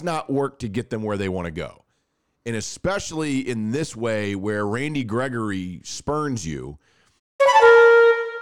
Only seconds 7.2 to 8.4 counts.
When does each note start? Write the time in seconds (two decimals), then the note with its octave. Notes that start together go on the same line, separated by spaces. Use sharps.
7.40 C#5
7.47 B5
7.54 A5
7.61 A#4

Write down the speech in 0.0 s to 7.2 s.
not worked to get them where they want to go. And especially in this way where Randy Gregory spurns you